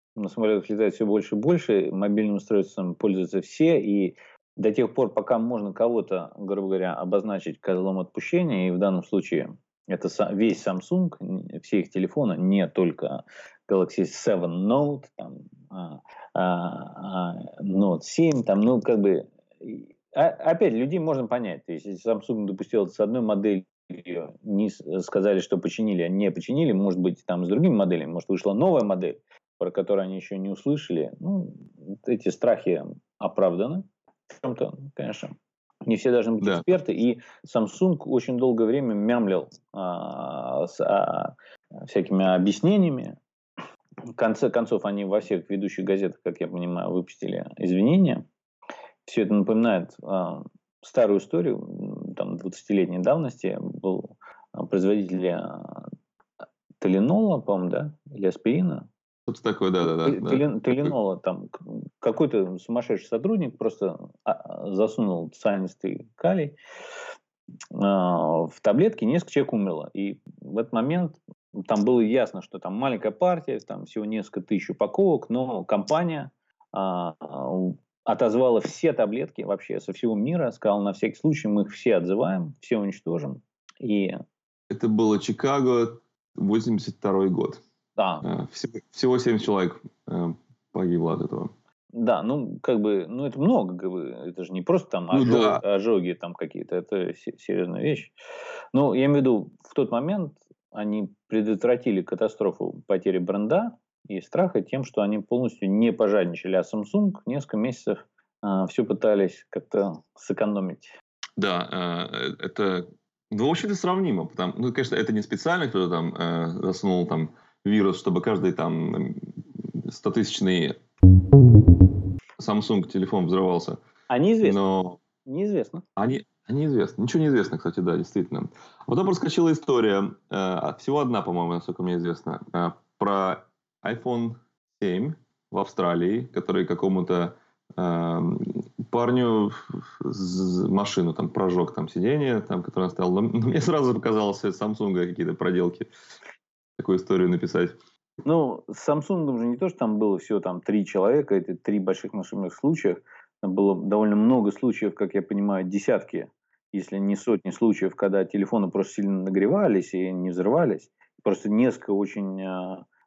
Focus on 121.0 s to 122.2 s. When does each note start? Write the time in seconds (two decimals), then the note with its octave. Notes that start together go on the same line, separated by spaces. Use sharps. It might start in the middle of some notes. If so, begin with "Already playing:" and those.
121.03 F#2
121.33 C#3
121.41 B2
121.49 A#2
121.55 G#2
121.68 F2
121.81 F#2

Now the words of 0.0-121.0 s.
на самолетах летает все больше и больше, мобильным устройством пользуются все, и до тех пор, пока можно кого-то, грубо говоря, обозначить козлом отпущения, и в данном случае это весь Samsung, все их телефоны, не только Galaxy 7 Note, там, а, а, а, Note 7, там, ну, как бы а, опять, людей можно понять. То есть, если Samsung допустил это с одной моделью, не сказали, что починили, а не починили, может быть, там с другими моделями, может, вышла новая модель, про которую они еще не услышали. Ну, эти страхи оправданы в чем-то, конечно. Не все должны быть да. эксперты. И Samsung очень долгое время мямлил а, с а, всякими объяснениями. В конце концов, они во всех ведущих газетах, как я понимаю, выпустили извинения. Все это напоминает а, старую историю, там, 20-летней давности. Был производитель а, Теленола, по-моему, да, или аспирина, что-то такое, да-да-да. Теленола там какой-то сумасшедший сотрудник просто а, засунул цианистый калий а, в таблетки, несколько человек умерло. И в этот момент там было ясно, что там маленькая партия, там всего несколько тысяч упаковок, но компания а, отозвала все таблетки вообще со всего мира, сказала, на всякий случай мы их все отзываем, все уничтожим. И... Это было Чикаго, 82 год. Да. Э, всего, всего 7 человек э, погибло от этого. Да, ну, как бы, ну, это много, как бы, это же не просто там ожоги, ну, да. ожоги там какие-то, это серьезная вещь. Но я имею в виду, в тот момент они предотвратили катастрофу потери бренда и страха тем, что они полностью не пожадничали, а Samsung несколько месяцев э, все пытались как-то сэкономить. Да, э, это, ну, в общем-то, сравнимо. Потому, ну, конечно, это не специально кто-то там э, засунул там вирус, чтобы каждый там 100-тысячный